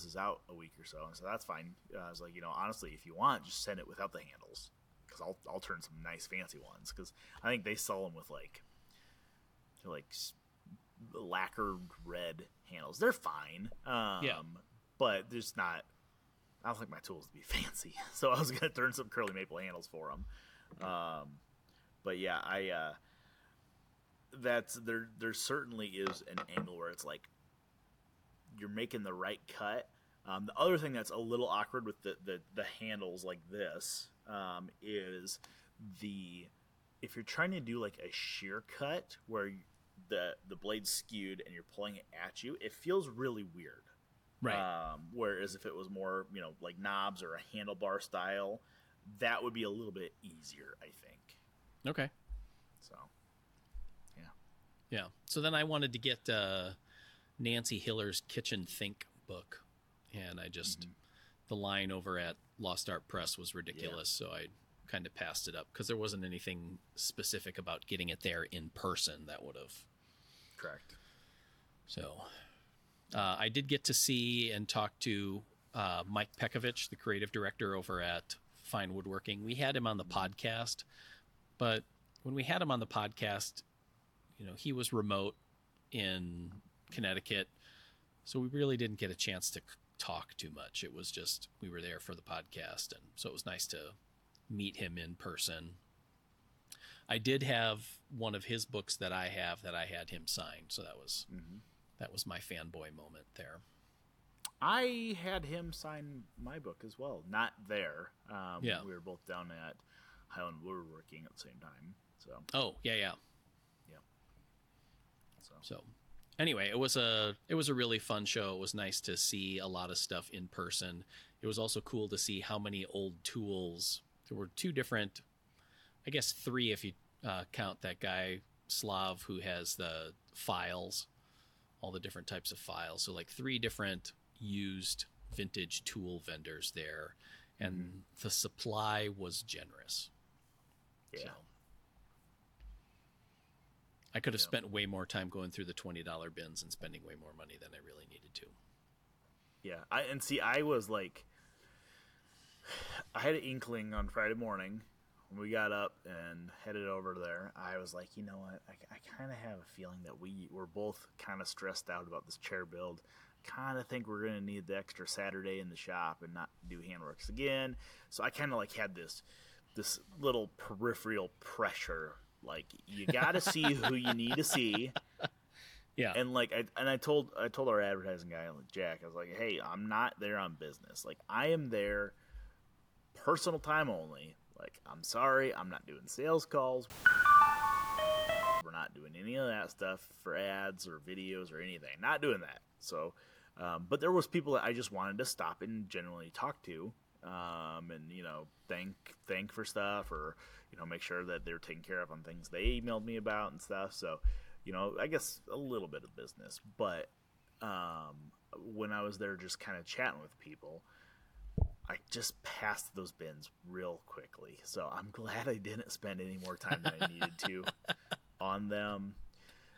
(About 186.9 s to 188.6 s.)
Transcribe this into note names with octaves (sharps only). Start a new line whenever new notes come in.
F#6
D6
A5
C#6
D#5
E5
C6